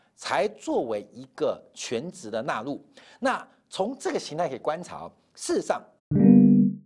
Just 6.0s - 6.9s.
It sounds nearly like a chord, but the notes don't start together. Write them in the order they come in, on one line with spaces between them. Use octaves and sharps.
D3 G3 A#3 B3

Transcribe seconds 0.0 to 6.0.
才作为一个全值的纳入。那从这个形态可以观察，事实上